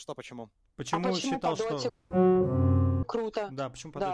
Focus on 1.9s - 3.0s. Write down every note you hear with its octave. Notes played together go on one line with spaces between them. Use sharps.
F#3
F#2 C3